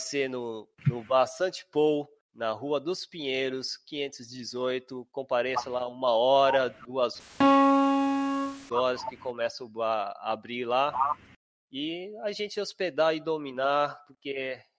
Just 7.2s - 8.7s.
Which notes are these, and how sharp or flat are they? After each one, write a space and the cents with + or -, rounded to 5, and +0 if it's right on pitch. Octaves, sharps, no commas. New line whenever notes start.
C#4 -15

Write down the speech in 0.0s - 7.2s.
ser no, no Bar Paul na Rua dos Pinheiros, 518. Compareça lá uma hora, duas